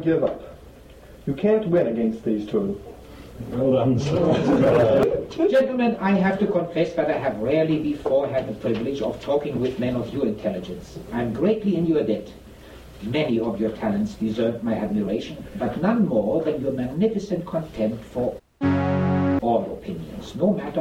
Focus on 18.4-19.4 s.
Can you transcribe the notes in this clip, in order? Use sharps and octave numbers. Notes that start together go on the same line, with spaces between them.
F#2 C#3 F#3 C#4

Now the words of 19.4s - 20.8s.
all opinions, no matter